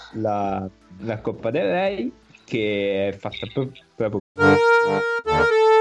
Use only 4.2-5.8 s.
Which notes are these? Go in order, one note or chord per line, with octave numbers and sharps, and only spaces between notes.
G2 D3 A#4
G2 D3
D#2 D3 A4
A#4
A4